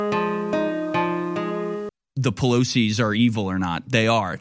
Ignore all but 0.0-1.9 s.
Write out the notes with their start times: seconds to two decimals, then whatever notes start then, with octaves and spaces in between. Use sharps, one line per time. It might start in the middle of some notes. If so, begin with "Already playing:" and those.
Already playing: G#3
0.12 F3
0.53 D#4
0.94 F3
1.36 G#3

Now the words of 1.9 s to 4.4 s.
the Pelosi's are evil or not. They are.